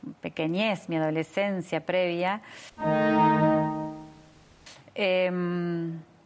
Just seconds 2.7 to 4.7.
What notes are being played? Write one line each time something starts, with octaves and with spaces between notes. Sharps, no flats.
D#3 A3 D#4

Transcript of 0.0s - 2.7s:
pequeñez, mi adolescencia previa.